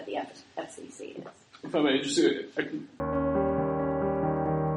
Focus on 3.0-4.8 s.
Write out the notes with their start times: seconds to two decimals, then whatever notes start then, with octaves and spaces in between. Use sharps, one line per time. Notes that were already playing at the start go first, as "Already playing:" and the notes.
Already playing: D#2 C#4
3.13 C#4
3.35 G3
3.58 D#2
3.79 C#4
4.02 G3
4.23 D#3
4.45 D#3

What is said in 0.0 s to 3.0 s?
the FCC is. If I may, just I